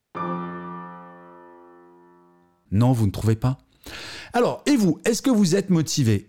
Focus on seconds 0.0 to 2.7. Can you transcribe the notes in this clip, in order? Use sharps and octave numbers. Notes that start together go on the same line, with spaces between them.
F2 D6